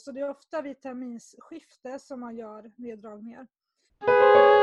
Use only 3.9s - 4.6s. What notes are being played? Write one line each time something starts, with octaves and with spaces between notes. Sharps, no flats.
G#4 B4
C5
C#5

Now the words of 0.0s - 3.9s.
så det är ofta vid terminsskifte som man gör neddragningar.